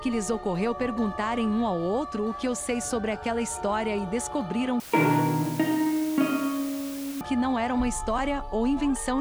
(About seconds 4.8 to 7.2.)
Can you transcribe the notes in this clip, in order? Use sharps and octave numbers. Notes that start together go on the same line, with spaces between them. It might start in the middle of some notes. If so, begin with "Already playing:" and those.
B2 D#3 D4 E4 A#4
D#4
C#4 D#5